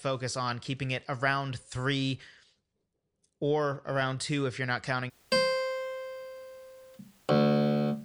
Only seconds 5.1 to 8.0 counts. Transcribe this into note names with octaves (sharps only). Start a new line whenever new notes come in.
C5
D2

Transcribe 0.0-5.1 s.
focus on keeping it around three or around two if you're not counting